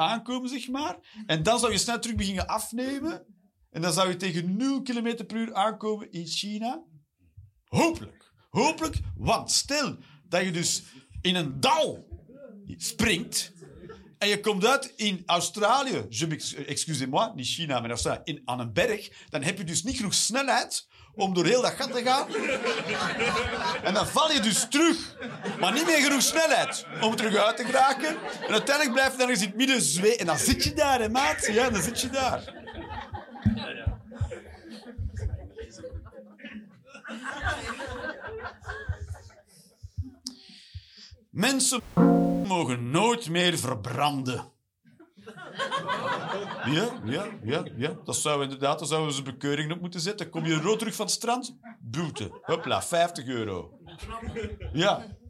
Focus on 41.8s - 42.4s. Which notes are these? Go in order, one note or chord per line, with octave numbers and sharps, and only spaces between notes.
F3 A#3 C#4